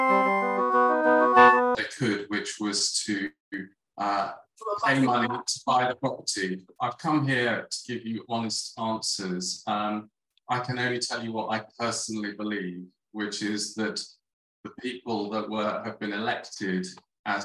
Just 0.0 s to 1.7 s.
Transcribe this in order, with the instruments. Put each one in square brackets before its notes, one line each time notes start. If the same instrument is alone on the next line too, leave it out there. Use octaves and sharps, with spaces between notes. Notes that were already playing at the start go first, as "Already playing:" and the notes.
Already playing: [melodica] C4 C6
G3
G3
B3
F#4
B3
D#4
B3
F#4
B3 A5
B3